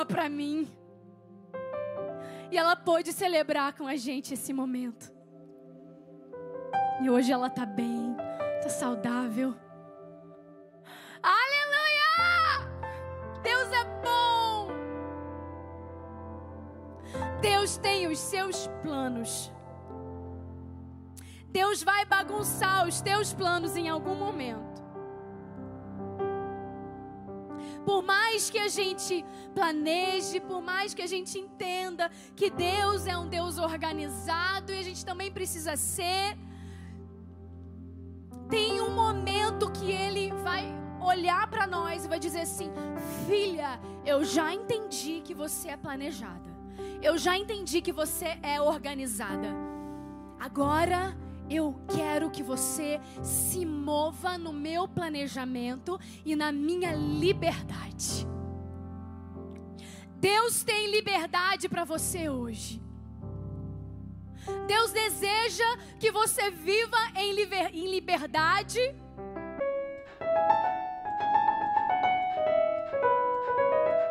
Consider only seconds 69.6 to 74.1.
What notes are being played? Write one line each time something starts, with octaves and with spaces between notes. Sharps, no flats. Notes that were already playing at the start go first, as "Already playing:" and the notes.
Already playing: C#5
E5
G#5
A5
F#5
G#5
G#5
A5
A5
G#5
A5
F#5
F#5
D#5
E5
C#5
B4
B4
C#5
D#5
E5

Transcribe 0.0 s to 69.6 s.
para mim. E ela pôde celebrar com a gente esse momento. E hoje ela está bem, está saudável. Aleluia! Deus é bom. Deus tem os seus planos. Deus vai bagunçar os teus planos em algum momento. Por mais que a gente planeje, por mais que a gente entenda que Deus é um Deus organizado e a gente também precisa ser, tem um momento que Ele vai olhar para nós e vai dizer assim: Filha, eu já entendi que você é planejada, eu já entendi que você é organizada. Agora eu quero que você se mova no meu planejamento e na minha liberdade. Deus tem liberdade para você hoje. Deus deseja que você viva em, liberdade,